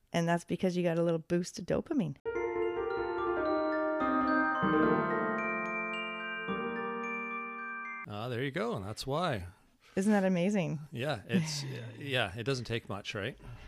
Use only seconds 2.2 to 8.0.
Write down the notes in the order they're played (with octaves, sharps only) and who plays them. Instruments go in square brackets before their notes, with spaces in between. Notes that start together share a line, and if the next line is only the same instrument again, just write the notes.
[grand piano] A#4
[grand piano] F4 A4 [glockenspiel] C7
[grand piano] F4 A4
[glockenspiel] F7
[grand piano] G4 A#4
[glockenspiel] F6
[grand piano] F4 A4
[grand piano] G4 [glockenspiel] D6
[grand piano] F4
D#4 G4
[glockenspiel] F6
A6
[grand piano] C4 D#4 [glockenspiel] D#6
[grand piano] C4 D#4
[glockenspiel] G6
C6
[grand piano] D#3 G3
A#3
[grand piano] F3 A3 [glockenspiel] F6
[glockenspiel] A#6
D7
D7
F7
G6
[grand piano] G3 A#3 [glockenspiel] D6
[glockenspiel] A6
D7
D6
G6
C7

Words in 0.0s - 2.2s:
And that's because you got a little boost of dopamine.